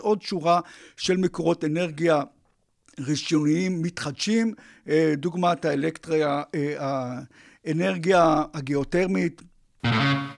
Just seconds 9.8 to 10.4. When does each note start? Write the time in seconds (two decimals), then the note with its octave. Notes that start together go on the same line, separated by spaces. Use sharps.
9.84 A#2
9.92 A2
9.99 C#3